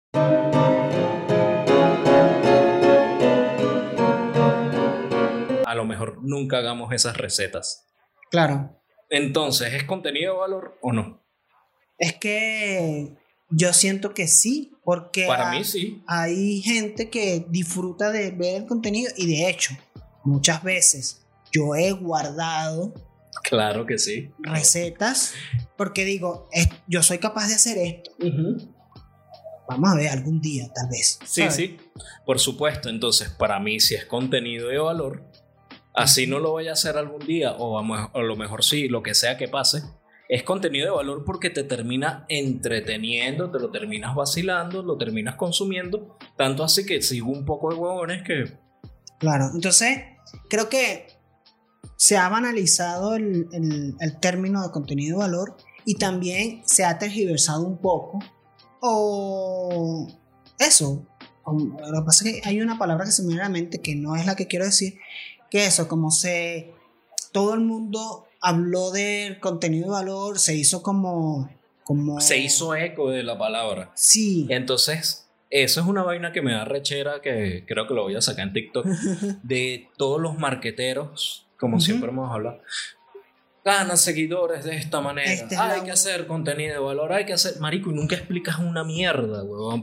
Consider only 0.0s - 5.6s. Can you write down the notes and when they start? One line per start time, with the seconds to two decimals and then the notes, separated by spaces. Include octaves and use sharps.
0.14 D3 G3 C4 D#4
0.53 D3 G3 C4 D#4
0.91 A2 F3 G#3
1.29 A2 F3 G#3
1.67 E3 G#3 C#4 F4 G#4
2.05 E3 G#3 C#4 F4 G#4
2.43 A3 C#4 F4 G#4
2.82 A3 C#4 F4 G#4
3.20 G#3 B3 D4
3.58 G#3 B3 D4
3.96 D3 F#3 A#3
4.34 D3 F#3 A#3
4.72 G3 A#3 C#4 F#4
5.11 G3 A#3 C#4 F#4
5.49 C4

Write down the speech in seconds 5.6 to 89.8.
A lo mejor nunca hagamos esas recetas. Claro. Entonces, ¿es contenido de valor o no? Es que yo siento que sí, porque para mí sí. Hay gente que disfruta de ver el contenido y de hecho, muchas veces yo he guardado Claro que sí. Recetas, porque digo, yo soy capaz de hacer esto. Vamos a ver algún día, tal vez. Sí, sí, por supuesto. Entonces, para mí, si es contenido de valor, así no lo voy a hacer algún día, o, a lo mejor sí, lo que sea que pase, es contenido de valor porque te termina entreteniendo, te lo terminas vacilando, lo terminas consumiendo, tanto así que sigo un poco de huevones que... Claro, entonces creo que se ha banalizado el, el, el término de contenido de valor y también se ha tergiversado un poco. O eso. Lo que pasa es que hay una palabra que se me viene a la mente que no es la que quiero decir. Que eso, como se. Todo el mundo habló del contenido de valor, se hizo como. como Se hizo eco de la palabra. Sí. Entonces, eso es una vaina que me da rechera, que creo que lo voy a sacar en TikTok, de todos los marqueteros, como siempre hemos hablado. Gana seguidores de esta manera. Esta es hay la- que hacer contenido de valor, hay que hacer. Marico, y nunca explicas una mierda, huevón.